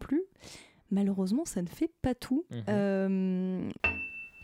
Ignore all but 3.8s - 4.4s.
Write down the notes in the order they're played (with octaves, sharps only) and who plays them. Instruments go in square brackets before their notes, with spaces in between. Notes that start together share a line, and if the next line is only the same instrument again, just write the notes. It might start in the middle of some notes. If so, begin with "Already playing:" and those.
[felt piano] E7